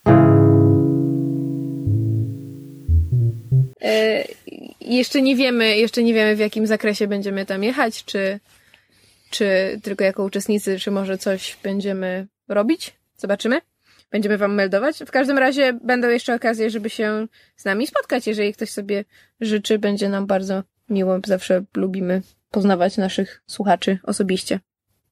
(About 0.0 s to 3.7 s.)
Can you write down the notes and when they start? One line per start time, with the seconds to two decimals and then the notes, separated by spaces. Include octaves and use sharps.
0.06 G#2 C#3 E3 G#3
0.16 A2
0.24 G#2
1.86 G#2
1.95 A2
2.88 E2
3.12 B2
3.20 A#2
3.52 C3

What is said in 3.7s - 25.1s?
E, jeszcze nie wiemy, jeszcze nie wiemy w jakim zakresie będziemy tam jechać, czy, czy tylko jako uczestnicy, czy może coś będziemy robić. Zobaczymy. Będziemy wam meldować. W każdym razie będą jeszcze okazje, żeby się z nami spotkać. Jeżeli ktoś sobie życzy, będzie nam bardzo miło. Zawsze lubimy poznawać naszych słuchaczy osobiście.